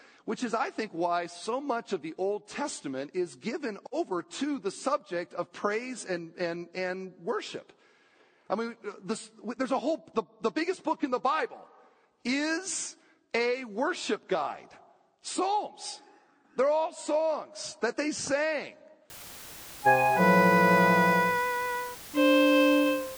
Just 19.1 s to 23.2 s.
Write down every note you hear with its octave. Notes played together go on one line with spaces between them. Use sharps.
C3 G#5
A2 F3 F#3 B4
D4 C5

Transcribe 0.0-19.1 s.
which is, I think, why so much of the Old Testament is given over to the subject of praise and, and, and worship. I mean, this, there's a whole, the, the biggest book in the Bible is a worship guide. Psalms. They're all songs that they sang.